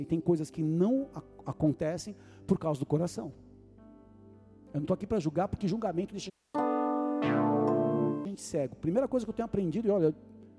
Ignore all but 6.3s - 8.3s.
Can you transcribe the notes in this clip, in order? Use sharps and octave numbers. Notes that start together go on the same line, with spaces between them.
B3 D4
A#2 D3 A3
C5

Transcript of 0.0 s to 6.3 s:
E tem coisas que não acontecem por causa do coração. Eu não estou aqui para julgar, porque julgamento deixa